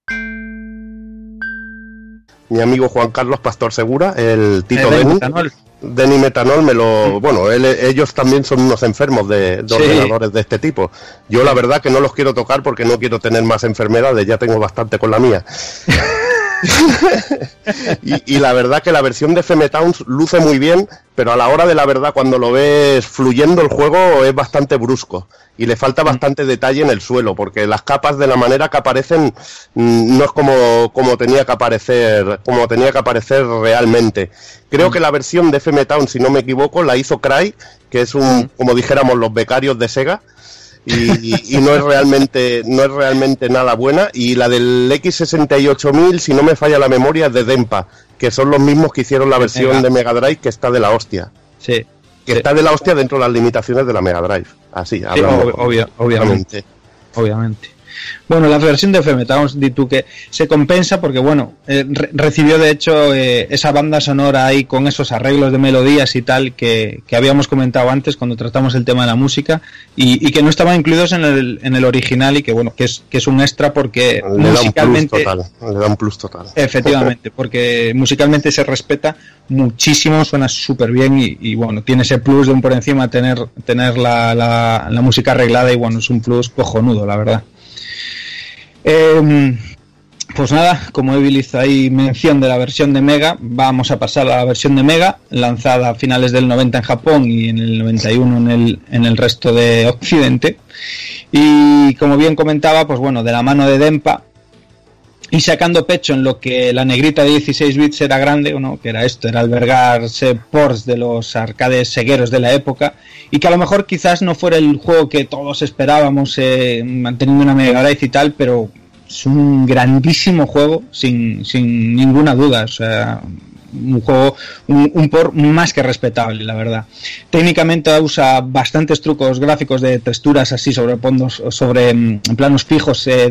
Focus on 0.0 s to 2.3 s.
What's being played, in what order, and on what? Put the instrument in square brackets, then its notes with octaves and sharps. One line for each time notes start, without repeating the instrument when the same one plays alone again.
[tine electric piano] G#1 A3 [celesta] G6 C7 D7
[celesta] G6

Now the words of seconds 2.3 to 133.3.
mi amigo Juan Carlos Pastor Segura, el Tito de Denny Metanol me lo. Bueno, ellos también son unos enfermos de, ordenadores de este tipo. Yo, la verdad, que no los quiero tocar porque no quiero tener más enfermedades, ya tengo bastante con la mía. y, la verdad que la versión de FM Towns luce muy bien, pero a la hora de la verdad, cuando lo ves fluyendo el juego, es bastante brusco y le falta mm. bastante detalle en el suelo, porque las capas de la manera que aparecen mm, no es como, como tenía que aparecer, como tenía que aparecer realmente. Creo mm. que la versión de FM Town, si no me equivoco, la hizo Cry, que es un, como dijéramos, los becarios de Sega. Y, no es realmente no es realmente nada buena y la del X68000 si no me falla la memoria es de Dempa que son los mismos que hicieron la versión de Mega Drive que está de la hostia sí que está de la hostia dentro de las limitaciones de la Mega Drive. Así, obviamente. Obviamente. Bueno, la versión de FM Towns, di tú que se compensa porque, bueno, eh, recibió de hecho eh, esa banda sonora ahí con esos arreglos de melodías y tal que, habíamos comentado antes cuando tratamos el tema de la música y, que no estaban incluidos en el, en el original y que, bueno, que es, que es un extra porque musicalmente. Da le da un plus total. Efectivamente, porque musicalmente se respeta muchísimo, suena súper bien y, bueno, tiene ese plus de un por encima tener, tener la, la, música arreglada y bueno, es un plus cojonudo, la verdad. Em, pues nada, como Evil hizo ahí mención de la versión de Mega, vamos a pasar a la versión de Mega, lanzada a finales del 90 en Japón y en el 91 en el, en el resto de Occidente. Y como bien comentaba, pues bueno, de la mano de Dempa, y sacando pecho en lo que la negrita de 16 bits era grande, o no, que era esto, era albergarse ports de los arcades segueros de la época, y que a lo mejor quizás no fuera el juego que todos esperábamos eh, manteniendo una Mega Drive y tal, pero es un grandísimo juego sin, sin ninguna duda. O sea, un juego un, por más que respetable, la verdad. Técnicamente usa bastantes trucos gráficos de texturas así sobre fondos, sobre mm, planos fijos eh,